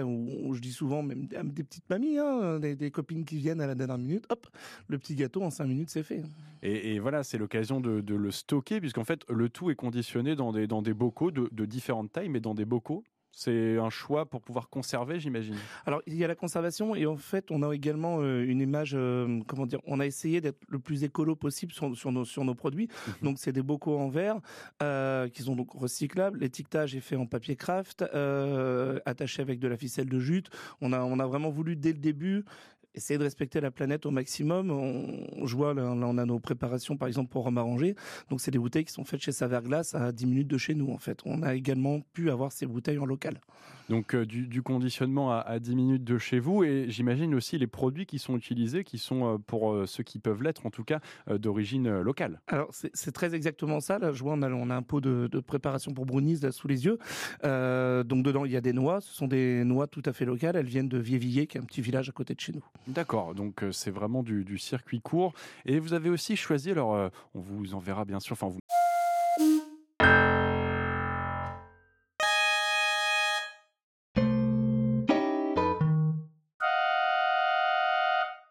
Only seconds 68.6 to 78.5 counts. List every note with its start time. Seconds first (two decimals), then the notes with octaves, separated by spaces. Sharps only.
68.71 F5
69.38 D#4
70.00 F1 G6
72.20 D#5 G#5
74.17 C2 A3 C5
75.09 C#4 D#4 E4 G4 C#5 D#5
75.56 F2 D#4 A4 B4 B5
75.81 D#3
76.61 D#5 F5 F#5